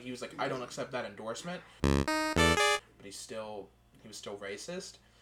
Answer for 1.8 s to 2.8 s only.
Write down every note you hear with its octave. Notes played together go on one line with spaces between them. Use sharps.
C#2
D#4
E2 A4 D5
G#4 D5